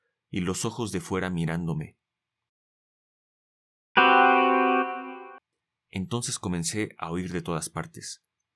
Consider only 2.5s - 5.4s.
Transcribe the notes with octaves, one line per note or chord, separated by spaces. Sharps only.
C4 F#4 G4 B4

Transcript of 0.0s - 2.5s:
y los ojos de fuera mirándome.